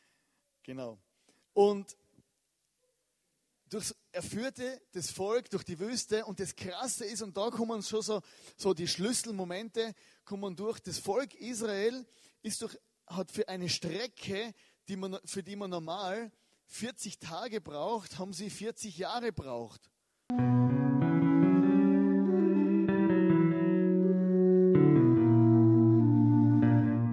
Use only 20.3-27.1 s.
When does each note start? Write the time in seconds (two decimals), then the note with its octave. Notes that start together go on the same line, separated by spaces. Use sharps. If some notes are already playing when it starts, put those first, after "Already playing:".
Already playing: B3
20.39 B2
20.70 C#3
21.01 E3 C#4
21.22 E3
21.43 F#3
21.63 G3
22.26 F#4
22.40 E4
22.54 D4
22.67 E4
22.88 G3 E4
23.10 F#3
23.30 E3
23.51 F#3
24.03 G4
24.13 F#4
24.75 D3 E4
24.96 B2
25.17 A#2
26.00 D4
26.62 A#2
26.83 A#2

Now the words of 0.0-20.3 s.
Genau. Und durch, er führte das Volk durch die Wüste und das Krasse ist, und da kommen schon so, so die Schlüsselmomente, kommen durch, das Volk Israel ist durch, hat für eine Strecke, die man, für die man normal 40 Tage braucht, haben sie 40 Jahre braucht.